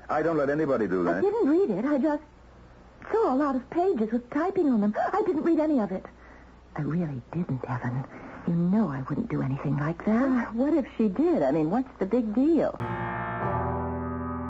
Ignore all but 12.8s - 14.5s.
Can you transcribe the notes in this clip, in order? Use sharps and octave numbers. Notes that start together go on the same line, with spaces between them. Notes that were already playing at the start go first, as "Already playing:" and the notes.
Already playing: B1 A#2 F3
E2 B2 G3